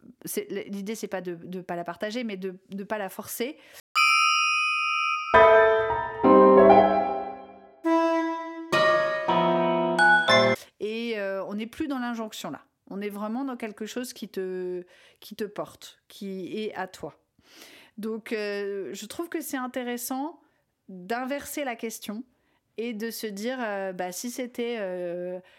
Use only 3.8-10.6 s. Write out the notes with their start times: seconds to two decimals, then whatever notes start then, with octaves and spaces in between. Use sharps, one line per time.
3.96 D#6 E6 D7 D#7
5.34 A4 E5 B5 D#6 G6 A6
5.90 A#5
6.23 G3 C4 D#4
6.56 G3 C#5 E5
6.70 G#4 E5 F5 G5
7.84 E4
8.72 C#5 D#5 B5 D6 F6
9.28 F3 B3 E4 A#5 D#6
9.99 G#5 F#6
10.28 A#2 G3 C5 D5 E5 C6 A6 C7